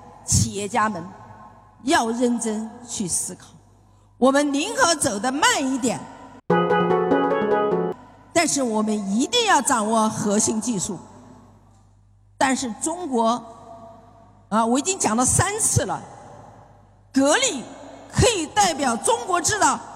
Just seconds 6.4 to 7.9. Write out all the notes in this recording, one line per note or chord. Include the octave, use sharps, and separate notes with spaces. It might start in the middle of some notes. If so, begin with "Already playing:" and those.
F3 G#4 B4
G#4 B4
F3
F#4 A4
C#4 G#4 B4
B4
A4 C#5
G#3
G#4 B4
F3 F#4 A4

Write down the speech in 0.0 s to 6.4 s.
企业家们，要认真去思考。我们宁可走得慢一点，